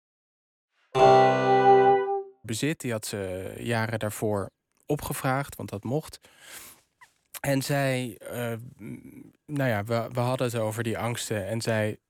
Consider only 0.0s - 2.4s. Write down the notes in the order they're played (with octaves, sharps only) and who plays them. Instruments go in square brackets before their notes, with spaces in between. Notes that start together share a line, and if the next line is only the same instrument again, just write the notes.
[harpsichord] C2 C3 [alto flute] G4 [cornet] B4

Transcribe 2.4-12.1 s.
bezit. Die had ze jaren daarvoor opgevraagd, want dat mocht. En zij, uh, nou ja, we, we hadden het over die angsten en zij